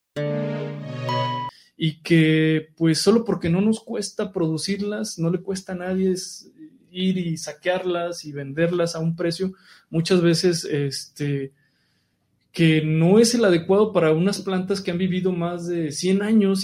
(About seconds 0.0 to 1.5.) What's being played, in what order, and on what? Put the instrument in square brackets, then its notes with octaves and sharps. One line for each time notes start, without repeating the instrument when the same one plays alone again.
[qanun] D3 [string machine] G#3 A#3
[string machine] B2 C#5 D#5
[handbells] B5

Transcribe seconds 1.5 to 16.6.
y que pues solo porque no nos cuesta producirlas, no le cuesta a nadie ir y saquearlas y venderlas a un precio, muchas veces este que no es el adecuado para unas plantas que han vivido más de 100 años